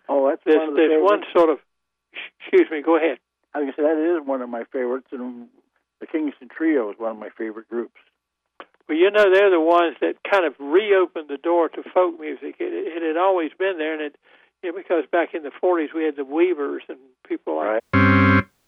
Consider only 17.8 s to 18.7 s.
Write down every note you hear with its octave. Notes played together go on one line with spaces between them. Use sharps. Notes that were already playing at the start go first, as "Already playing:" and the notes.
G2 C4 C#4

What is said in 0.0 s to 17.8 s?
Oh, that's there's, one of the there's favorites. one sort of. Excuse me. Go ahead. I was going to say that is one of my favorites, and the Kingston Trio is one of my favorite groups. Well, you know, they're the ones that kind of reopened the door to folk music. It, it had always been there, and it yeah, because back in the 40s we had the Weavers and people like right.